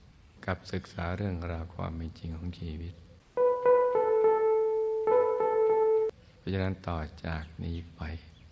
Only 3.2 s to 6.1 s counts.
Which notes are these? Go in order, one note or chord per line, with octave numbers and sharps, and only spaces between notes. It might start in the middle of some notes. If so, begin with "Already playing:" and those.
B4
B4
A4
A4
A4
B4
A4
A4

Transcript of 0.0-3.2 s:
กับศึกษาเรื่องราวความเป็นจริงของชีวิต